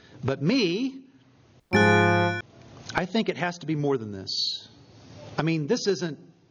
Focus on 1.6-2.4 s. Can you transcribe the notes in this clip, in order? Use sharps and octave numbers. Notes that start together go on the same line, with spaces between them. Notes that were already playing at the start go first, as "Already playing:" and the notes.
G#2 F3 F#4 G#4 F#6 A6 D7